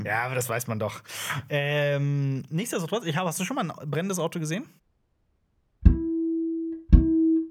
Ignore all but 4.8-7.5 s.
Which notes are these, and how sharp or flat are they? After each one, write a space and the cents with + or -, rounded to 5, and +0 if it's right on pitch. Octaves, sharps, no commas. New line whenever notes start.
E4 -10
E4 -35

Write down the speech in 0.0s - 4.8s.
Ja, aber das weiß man doch. Ähm, nichtsdestotrotz, ich habe, hast du schon mal ein brennendes Auto gesehen?